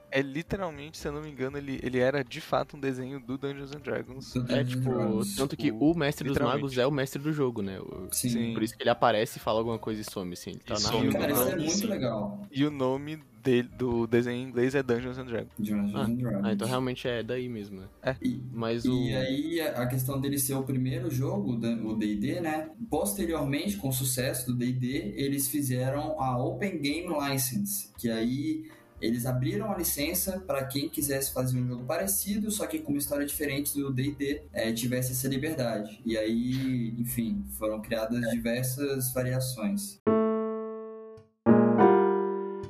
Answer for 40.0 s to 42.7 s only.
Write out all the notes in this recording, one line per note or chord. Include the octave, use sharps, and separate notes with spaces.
A3
A#2 G#3
G3 F4 A#4 F#5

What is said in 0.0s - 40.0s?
é literalmente, se eu não me engano, ele, ele era de fato um desenho do Dungeons and Dragons. É, tipo, Dragons. tanto que tipo, o mestre dos magos é o mestre do jogo, né? O- Sim. Sim. Por isso que ele aparece e fala alguma coisa e some, assim. Ele tá E na some, Cara, isso é Sim. muito legal. E o nome dele, do desenho em inglês é Dungeons and Dragons. Dungeons and Dragons. Ah, então realmente é daí mesmo, né? E, Mas o. E aí a questão dele ser o primeiro jogo, o D&D, né? Posteriormente, com o sucesso do D&D, eles fizeram a Open Game License, que aí eles abriram a licença para quem quisesse fazer um jogo parecido, só que com uma história diferente do D&D, eh, tivesse essa liberdade. E aí, enfim, foram criadas diversas variações.